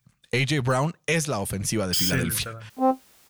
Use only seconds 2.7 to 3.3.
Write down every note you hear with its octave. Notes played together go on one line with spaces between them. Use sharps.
C4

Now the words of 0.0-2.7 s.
AJ Brown es la ofensiva de Filadelfia.